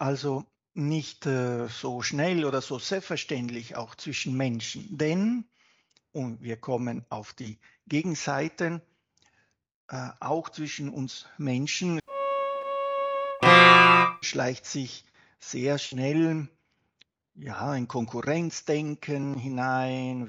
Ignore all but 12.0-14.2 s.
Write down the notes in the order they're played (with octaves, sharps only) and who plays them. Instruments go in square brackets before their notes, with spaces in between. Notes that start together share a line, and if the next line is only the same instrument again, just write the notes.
[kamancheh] C#5
C#5
[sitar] B2 F3 [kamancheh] D6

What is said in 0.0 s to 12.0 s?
also nicht äh, so schnell oder so selbstverständlich auch zwischen Menschen. Denn, und wir kommen auf die Gegenseiten, äh, auch zwischen uns Menschen